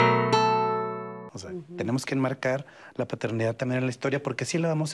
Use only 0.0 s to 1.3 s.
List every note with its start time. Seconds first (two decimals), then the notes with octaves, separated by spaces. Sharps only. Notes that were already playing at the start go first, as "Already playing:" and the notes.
Already playing: B2 F#3 A3 A#4
0.33 A4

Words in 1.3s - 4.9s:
O sea, tenemos que enmarcar la paternidad también en la historia porque así la vamos